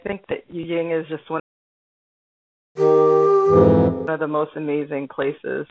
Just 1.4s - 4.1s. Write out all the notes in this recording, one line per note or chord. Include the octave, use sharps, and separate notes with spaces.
D#3 G4
F2 G#2 E3